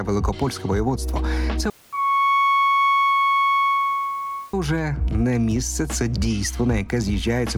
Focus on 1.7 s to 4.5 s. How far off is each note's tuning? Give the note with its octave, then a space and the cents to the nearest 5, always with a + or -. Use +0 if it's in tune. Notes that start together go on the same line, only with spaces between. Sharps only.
C#6 -5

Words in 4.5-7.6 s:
вже не місце, це дійство, на яке з'їжджаються